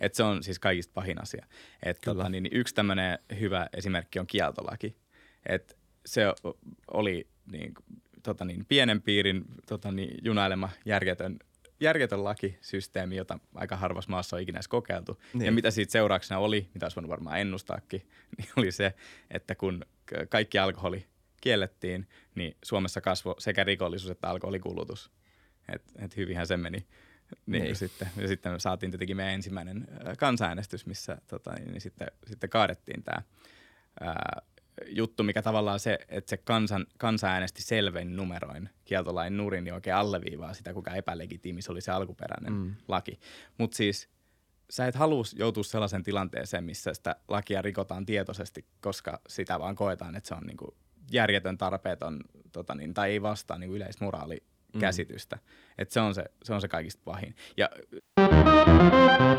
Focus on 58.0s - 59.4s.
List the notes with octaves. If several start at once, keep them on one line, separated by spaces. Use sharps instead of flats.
G3
D#2
D#4
E2
F3
C4
G5
C3